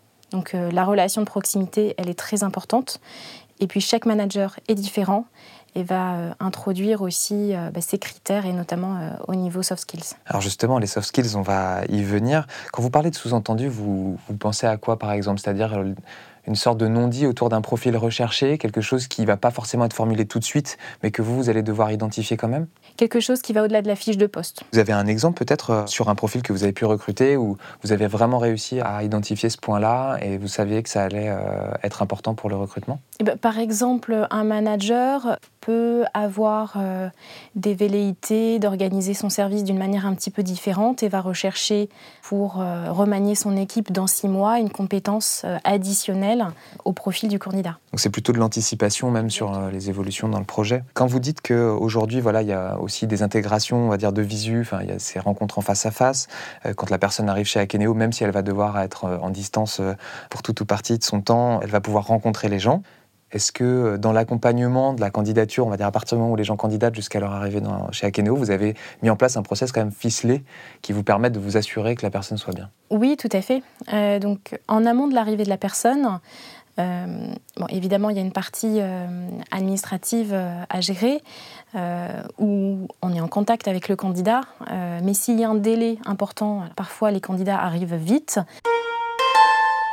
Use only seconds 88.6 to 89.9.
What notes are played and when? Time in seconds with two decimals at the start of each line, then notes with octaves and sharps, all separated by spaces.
88.65 A#4
89.19 C5
89.35 A5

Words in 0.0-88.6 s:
Donc la relation de proximité, elle est très importante. Et puis chaque manager est différent et va euh, introduire aussi euh, bah, ces critères et notamment euh, au niveau soft skills. Alors justement, les soft skills, on va y venir. Quand vous parlez de sous-entendu, vous, vous, pensez à quoi par exemple? C'est-à-dire une sorte de non-dit autour d'un profil recherché, quelque chose qui ne va pas forcément être formulé tout de suite, mais que vous, vous allez devoir identifier quand même? Quelque chose qui va au-delà de la fiche de poste. Vous avez un exemple peut-être sur un profil que vous avez pu recruter où vous avez vraiment réussi à identifier ce point-là et vous saviez que ça allait euh, être important pour le recrutement? Eh ben, Par exemple, un manager peut avoir euh, des velléités d'organiser son service d'une manière un petit peu différente et va rechercher pour remanier son équipe dans six mois une compétence additionnelle au profil du candidat. Donc c'est plutôt de l'anticipation même sur euh, les évolutions dans le projet. Quand vous dites qu'aujourd'hui, voilà, il y a aussi des intégrations, on va dire, de visu, enfin, il y a ces rencontres en face à face, euh, quand la personne arrive chez Akeneo, même si elle va devoir être euh, en distance pour toute ou partie de son temps, elle va pouvoir rencontrer les gens. Est-ce que dans l'accompagnement de la candidature, on va dire à partir du moment où les gens candidatent jusqu'à leur arrivée chez Akeneo, vous avez mis en place un process quand même ficelé qui vous permet de vous assurer que la personne soit bien? Oui, tout à fait. donc en amont de l'arrivée de la personne, euh, évidemment, il y a une partie euh, administrative euh, à gérer où on est en contact avec le candidat, mais s'il y a un délai important, parfois les candidats arrivent vite